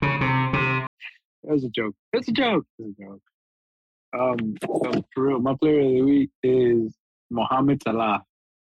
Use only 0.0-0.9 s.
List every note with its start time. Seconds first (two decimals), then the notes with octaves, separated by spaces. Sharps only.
0.02 C#3
0.21 C3
0.53 C3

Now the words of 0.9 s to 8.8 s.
that was a joke. It's a joke. It's a joke. Um, so for real, my player of the week is Mohamed Salah,